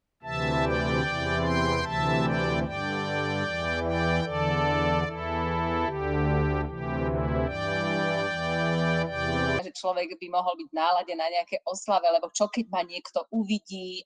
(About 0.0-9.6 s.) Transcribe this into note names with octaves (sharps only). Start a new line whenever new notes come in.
D2 C3 E3 E5 A5
D5 G5
E2 C3 E3
G5 C6
D2 C3 E3 E5 A5
D5 G5
G2 D3 D5 G5
E2 E3
D5 G5
E2 D3 A4 D5
E2 E3 E4 A4
D2 D3 G4
D2 C3 E3 G4
E4
G2 E3 D5 G5
E2 E3
E2 C3 E3 D5 G5